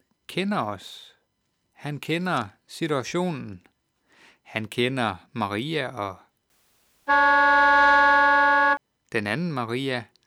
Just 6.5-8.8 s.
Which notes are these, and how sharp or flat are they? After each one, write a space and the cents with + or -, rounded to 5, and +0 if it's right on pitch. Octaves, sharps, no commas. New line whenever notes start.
D4 -30 C#5 +10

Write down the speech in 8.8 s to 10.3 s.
den anden Maria,